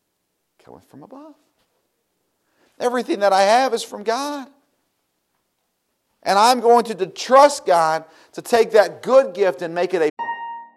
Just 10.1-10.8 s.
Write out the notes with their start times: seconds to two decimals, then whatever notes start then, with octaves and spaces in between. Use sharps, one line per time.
10.19 A#5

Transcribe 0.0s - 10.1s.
cometh from above. Everything that I have is from God. And I'm going to trust God to take that good gift and make it a